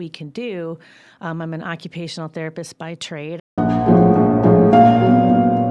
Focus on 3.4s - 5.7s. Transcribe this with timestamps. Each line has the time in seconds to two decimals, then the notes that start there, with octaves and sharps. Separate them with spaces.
3.58 A#1 F#5
3.86 A2 F3 G#3
4.15 A#1
4.44 A2 F3 G#3
4.72 A#2 F5
5.01 F#3 B3
5.30 A#2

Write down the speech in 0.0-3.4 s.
we can do. Um, I'm an occupational therapist by trade.